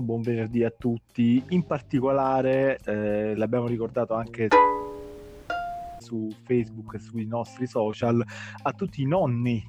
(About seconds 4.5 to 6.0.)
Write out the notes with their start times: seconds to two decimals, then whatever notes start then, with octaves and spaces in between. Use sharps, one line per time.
4.51 D4 G#4 B4
5.50 F5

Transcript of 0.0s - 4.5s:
buon venerdì a tutti. In particolare, eh, l'abbiamo ricordato anche